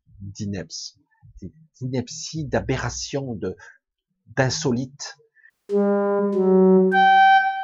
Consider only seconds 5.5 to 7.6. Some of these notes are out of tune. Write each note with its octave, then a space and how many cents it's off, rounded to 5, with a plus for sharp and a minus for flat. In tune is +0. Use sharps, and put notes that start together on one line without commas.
G3 +45
F#3 +25
G5 -20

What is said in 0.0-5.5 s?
d'ineptie, d'ineptie, d'aberration, d'insolite